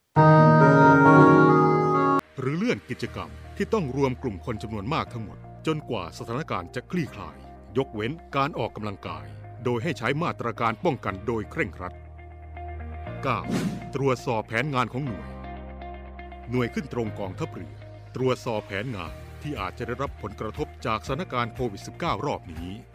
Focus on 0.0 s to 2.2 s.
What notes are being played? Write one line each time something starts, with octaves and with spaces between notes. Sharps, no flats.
D#3 D#4
A#2
C#3 A#4
C#3
D#3 C#4
F#3
D#3
G#4
C#4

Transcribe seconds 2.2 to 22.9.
หรือเลื่อนกิจกรรมที่ต้องรวมกลุ่มคนจำนวนมากทั้งหมด จนกว่าสถานการณ์จะคลี่คลายยกเว้นการออกกำลังกายโดยให้ใช้มาตรการป้องกันโดยเคร่งครัด 9. ตรวจสอบแผนงานของหน่วยหน่วยขึ้นตรงกองทัพเรือ ตรวจสอบแผนงานที่อาจจะได้รับผลกระทบจากสถานการณ์โควิด -19 รอบนี้